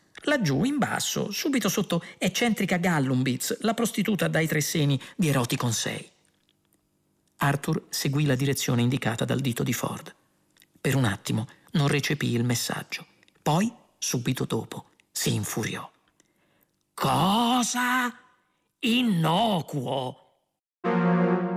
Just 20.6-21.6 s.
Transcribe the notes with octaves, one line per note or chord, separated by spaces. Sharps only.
F3 F#3 A#3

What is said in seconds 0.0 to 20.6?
Laggiù, in basso, subito sotto eccentrica Gallumbitz, la prostituta dai tre seni di Eroticon 6. Arthur seguì la direzione indicata dal dito di Ford. Per un attimo non recepì il messaggio. Poi, subito dopo, si infuriò. Cosa? Innocuo.